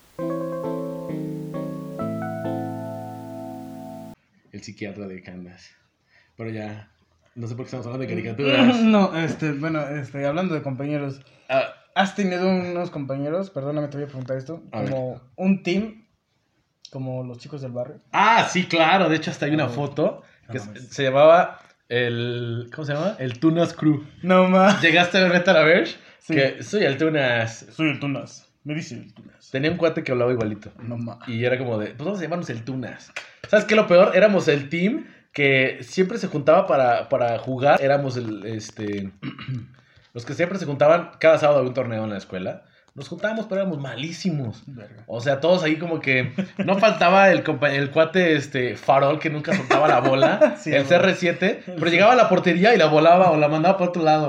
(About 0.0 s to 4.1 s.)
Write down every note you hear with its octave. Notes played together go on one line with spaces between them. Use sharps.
E3 C4 E4 C5
C#5
C5
C5
E3 C4 E4 A4
D#3 F#3 C4 D#4
D#3 F#3 C4 D#4 C#5
A2 E3 A3 C4 E4 E5
F#5
A2 E3 A3 C4 E4 A5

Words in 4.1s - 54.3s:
el psiquiatra de Candace. Pero ya, no sé por qué estamos hablando de caricaturas. No, este, bueno, este, hablando de compañeros. Ah, ¿Has tenido unos compañeros, perdóname, te voy a preguntar esto, A ver. como un team, como los chicos del barrio? Ah, sí, claro. De hecho, hasta hay una foto que no se- llamaba el. ¿Cómo se llama? El Tunas Crew. No más. ¿Llegaste a ver Metal Average? Sí. Que soy el Tunas. Soy el Tunas. Me dice el Tunas. Tenía un cuate que hablaba igualito. No. Y era como de, pues vamos a llamarnos el Tunas. ¿Sabes qué? Lo peor, éramos el team que siempre se juntaba para, para jugar. Éramos el, este, los que siempre se juntaban cada sábado había un torneo en la escuela. Nos juntábamos, pero éramos malísimos. Verga. O sea, todos ahí como que no faltaba el, el cuate este farol que nunca soltaba la bola, Sí, el güey. CR7, pero llegaba a la portería y la volaba o la mandaba por otro lado.